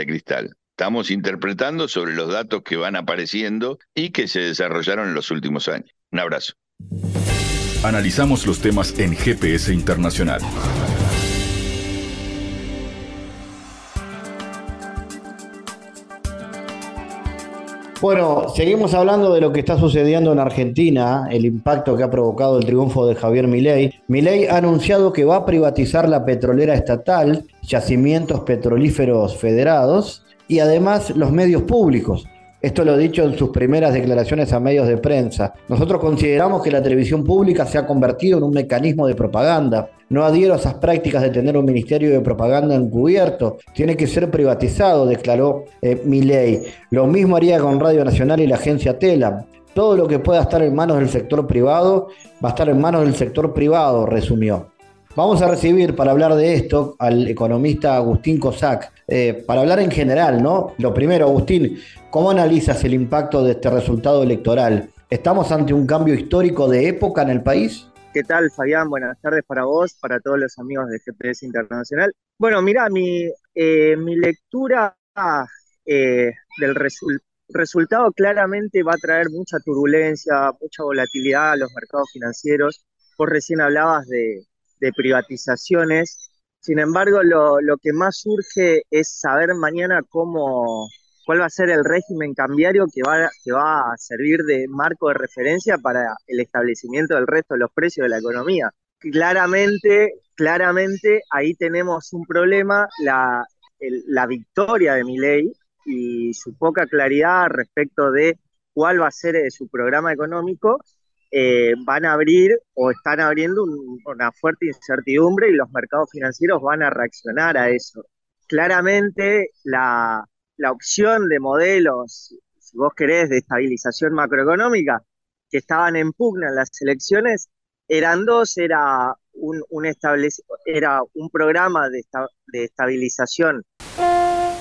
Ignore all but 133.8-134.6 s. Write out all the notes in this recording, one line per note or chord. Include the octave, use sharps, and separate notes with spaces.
F4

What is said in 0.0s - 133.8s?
cristal. Estamos interpretando sobre los datos que van apareciendo y que se desarrollaron en los últimos años. Un abrazo. Analizamos los temas en GPS Internacional. Bueno, seguimos hablando de lo que está sucediendo en Argentina, el impacto que ha provocado el triunfo de Javier Milei. Milei ha anunciado que va a privatizar la petrolera estatal, yacimientos petrolíferos federados y además los medios públicos. Esto lo ha dicho en sus primeras declaraciones a medios de prensa. Nosotros consideramos que la televisión pública se ha convertido en un mecanismo de propaganda. No adhiero a esas prácticas de tener un ministerio de propaganda encubierto. Tiene que ser privatizado, declaró eh, Milei. Lo mismo haría con Radio Nacional y la agencia Tela. Todo lo que pueda estar en manos del sector privado va a estar en manos del sector privado, resumió. Vamos a recibir para hablar de esto al economista Agustín Cosac, eh, para hablar en general, ¿no? Lo primero, Agustín, ¿cómo analizas el impacto de este resultado electoral? ¿Estamos ante un cambio histórico de época en el país? ¿Qué tal, Fabián? Buenas tardes para vos, para todos los amigos de GPS Internacional. Bueno, mira, mi, eh, mi lectura eh, del resultado claramente va a traer mucha turbulencia, mucha volatilidad a los mercados financieros. Vos recién hablabas de, de privatizaciones. Sin embargo, lo, que más surge es saber mañana cómo, cuál va a ser el régimen cambiario que va, que va a servir de marco de referencia para el establecimiento del resto de los precios de la economía. Claramente, claramente ahí tenemos un problema, la, la victoria de mi ley y su poca claridad respecto de cuál va a ser eh, su programa económico eh, van a abrir o están abriendo una fuerte incertidumbre y los mercados financieros van a reaccionar a eso. Claramente la, opción de modelos, si vos querés, de estabilización macroeconómica que estaban en pugna en las elecciones, eran dos, era un, era un programa de, de estabilización